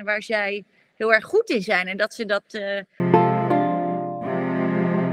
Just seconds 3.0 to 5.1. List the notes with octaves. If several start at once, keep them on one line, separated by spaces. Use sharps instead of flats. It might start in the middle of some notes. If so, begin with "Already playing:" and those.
Already playing: C3 F3 G#3
F4 A4
D4 F4
C3 F3 G#3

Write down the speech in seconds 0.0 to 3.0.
waar zij heel erg goed in zijn. En dat ze dat, uh,